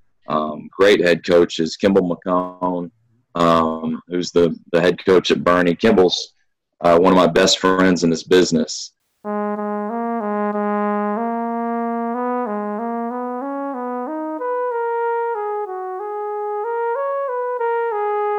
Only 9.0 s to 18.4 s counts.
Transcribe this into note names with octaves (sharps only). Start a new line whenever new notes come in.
G#3
G#3
A#3
G#3
G#3
A#3
B3
G#3
A#3
B3
C#4
B3
D#4
B4
A#4
G#4
F#4
G#4
A#4
C#5
B4
A#4
G#4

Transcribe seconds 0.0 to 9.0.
um, great head coaches, Kimball McCone, um, who's the, the head coach at Boerne. Kimball's uh, one of my best friends in this business.